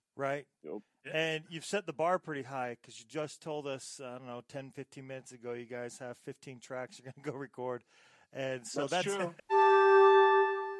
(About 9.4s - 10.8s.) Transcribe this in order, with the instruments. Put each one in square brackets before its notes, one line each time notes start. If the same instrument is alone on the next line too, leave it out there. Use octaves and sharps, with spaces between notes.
[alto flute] G4 [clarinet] A5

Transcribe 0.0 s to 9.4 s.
Right. And you've set the bar pretty high because you just told us, I don't know, 10, 15 minutes ago, you guys have 15 tracks you're going to go record. And so That's that's true.